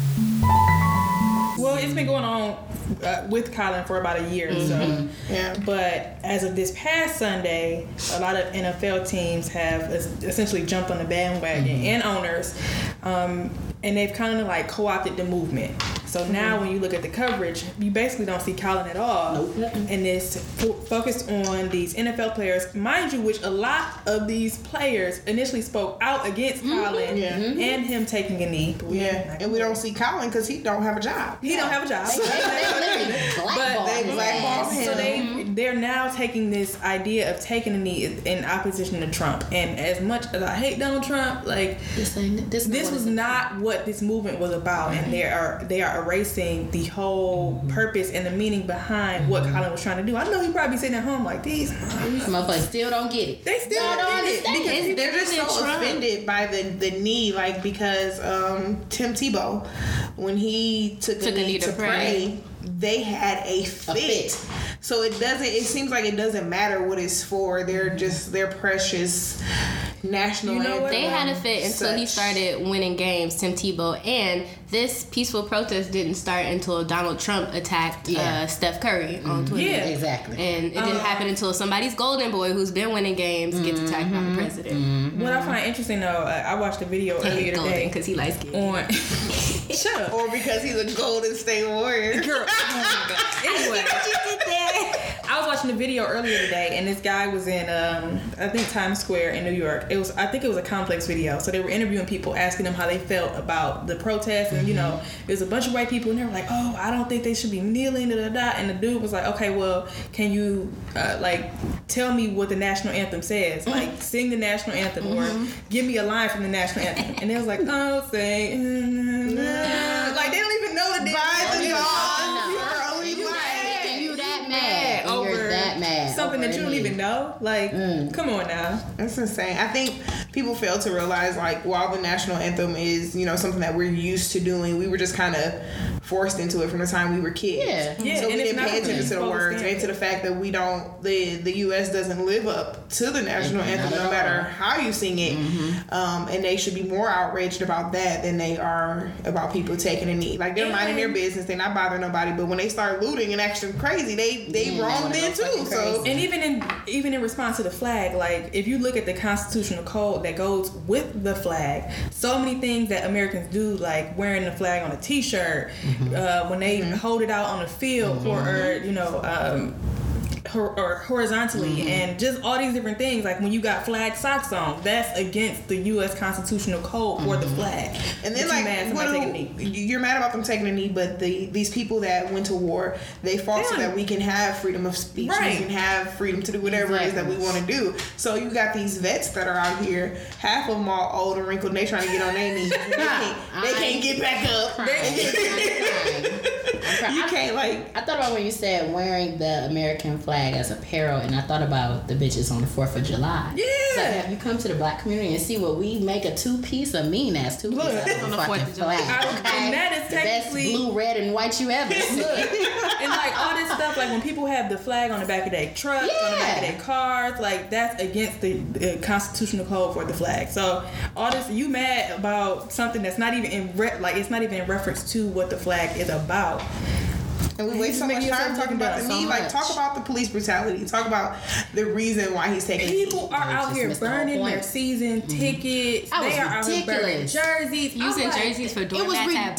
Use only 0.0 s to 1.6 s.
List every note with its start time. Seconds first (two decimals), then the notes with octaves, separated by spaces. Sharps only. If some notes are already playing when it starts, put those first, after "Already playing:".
Already playing: C#3
0.17 A3
0.42 F#2 B5
0.49 A5
0.55 B5
0.68 E3 B6
0.81 C#6
0.94 F#3 B5
1.20 A3
1.37 B5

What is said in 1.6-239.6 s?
Well, it's been going on uh, with Colin for about a year, so. Yeah. But as of this past Sunday, a lot of NFL teams have essentially jumped on the bandwagon and owners, um, and they've kind of like co-opted the movement. So mm-hmm. now, when you look at the coverage, you basically don't see Colin at all, and it's fo- focused on these NFL players, mind you, which a lot of these players initially spoke out against mm-hmm. Colin Yeah. Mm-hmm. and him taking a knee. Yeah, didn't- and we don't see Colin because he don't have a job. he don't have a job. They, they blackballed they his blackballed ass. him. So they they're now taking this idea of taking a knee in opposition to Trump. And as much as I hate Donald Trump, like This ain't this. this was not what this movement was about, and they are they are erasing the whole purpose and the meaning behind what Colin was trying to do. I know he probably sitting at home like these. These motherfuckers still don't get it. They still Y'all don't don't get it because They're just so President Trump. offended by the, the knee, like because um, Tim Tebow, when he took, a, knee to pray, they had a fit. fit. So it doesn't. It seems like it doesn't matter what it's for. They're mm-hmm. just they're precious national. You know what? They had a fit until he started winning games, Tim Tebow. And this peaceful protest didn't start until Donald Trump attacked Yeah. uh, Steph Curry on Twitter. Yeah. Exactly. And it didn't happen until somebody's golden boy who's been winning games gets attacked by the president. what I find interesting though, uh, I watched a video earlier golden today because he likes skin. on. Shut up. or because he's a Golden State Warrior. Girl. anyway. I was watching a video earlier today, and this guy was in, um, I think Times Square in New York. It was, I think it was a complex video. So they were interviewing people, asking them how they felt about the protest, and you know, there's a bunch of white people, and they were like, "Oh, I don't think they should be kneeling." Da da da. And the dude was like, "Okay, well, can you uh, like tell me what the national anthem says? Like, sing the national anthem, or give me a line from the national anthem." And they was like, "Oh, say," like they don't even know the the damn law, No. you're only white. And you that mad. And over you're that mad. something that you don't even know. Like, come on now. That's insane. I think people fail to realize, like, while the national anthem is, you know, something that we're used to doing, we were just kind of forced into it from the time we were kids. Yeah. Yeah, so we didn't pay attention to the words to. and to the fact that we don't, the the U.S. doesn't live up to the national Not anthem, no matter how you sing it. Um, and they should be more outraged about that than they are about people taking a knee. Like they're minding their business, they're not bothering nobody. But when they start looting and acting crazy, they they wrong wanna then too. fucking So And even in even in response to the flag, like if you look at the constitutional code that goes with the flag, so many things that Americans do, like wearing the flag on a T-shirt, uh, when they hold it out on the field, or, or you know. Um, hor- or horizontally mm-hmm. and just all these different things like when you got flag socks on that's against the u.s constitutional code for the mm-hmm. flag And then like mad do- take a knee. you're mad about them taking a knee, but the these people that went to war, they fought so that we can have freedom of speech. Right. We can have freedom to do whatever it is that we want to do. So you got these vets that are out here, half of them all old and wrinkled, and they trying to get on their knees. They can't, they can't get back up. you can't like I thought about when you said wearing the American flag as apparel, and I thought about the bitches on the Fourth of July. Yeah. So have you come to the black community and see what we make a two piece, of mean ass two piece Look, on the 4th of July. And that is the best blue, red, and white you ever and like all this stuff, like when people have the flag on the back of their trucks, on the back of their cars, like that's against the constitutional code for the flag. So all this, you mad about something that's not even in re- like it's not even in reference to what the flag is about. And we waste so much time talking about the so knee. Like, talk about the police brutality. Talk about the reason why he's taking. People are out here missed the whole burning point. their season mm-hmm. tickets. That was they are out here burning ridiculous. jerseys. Using like, jerseys for doing It was ridiculous.